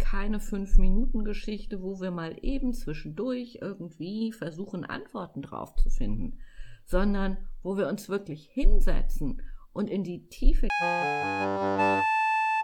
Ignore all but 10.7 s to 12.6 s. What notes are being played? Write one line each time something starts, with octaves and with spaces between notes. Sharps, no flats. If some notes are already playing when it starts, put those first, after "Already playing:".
Already playing: G#5
F3
D3
G2
G3
G2
G3 A5